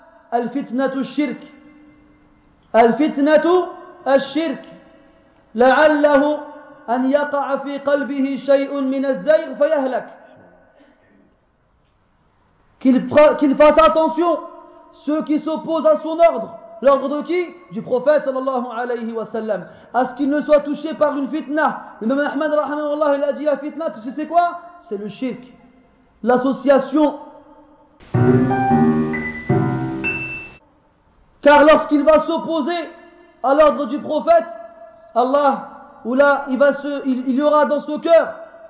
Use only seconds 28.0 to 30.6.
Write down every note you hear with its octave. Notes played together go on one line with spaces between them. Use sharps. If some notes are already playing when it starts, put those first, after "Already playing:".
B1
C3
G5
D#2
B6
C2
E7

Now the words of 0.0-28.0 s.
الفتنة الشرك. الفتنة الشرك. لعله أن يقع في قلبه شيء من الزيغ فيهلك. Qu'il qu fasse attention. Ceux qui s'opposent à son ordre. L'ordre de qui? Du prophète sallallahu alayhi wa sallam. À ce qu'il ne soit touché par une fitna l'imam Ahmad rahimahullah il a dit la fitna tu sais c'est quoi? C'est le shirk, l'association.